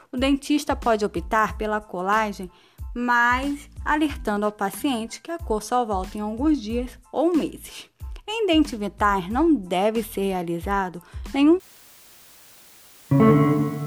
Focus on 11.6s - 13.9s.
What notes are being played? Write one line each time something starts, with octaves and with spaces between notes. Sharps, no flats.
C#3
A3
D3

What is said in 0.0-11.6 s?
o dentista pode optar pela colagem, mas alertando ao paciente que a cor só volta em alguns dias ou meses. Em dente vitais não deve ser realizado nenhum